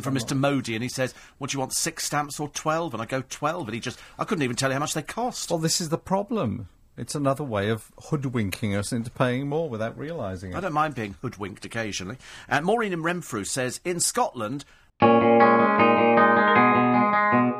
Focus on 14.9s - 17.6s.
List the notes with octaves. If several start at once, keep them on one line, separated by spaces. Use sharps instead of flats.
A#2 C#4
A#2
G#3 C#4
G#3
A#2 D#4
A#2
G#3 D#4
G#3
A#4
B2 G#4
B2
G#3
G#3
B2